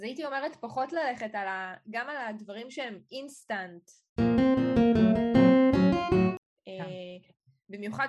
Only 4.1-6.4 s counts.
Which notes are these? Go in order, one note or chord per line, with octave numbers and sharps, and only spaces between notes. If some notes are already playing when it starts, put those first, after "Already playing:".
A#2 F3 A#3
C4
A#2 F3 C4
A#3
A#2 F#3 A3
A#3
A#2 F#3 C4
A2 F#3 C#4
F4
A2 F#3 F#4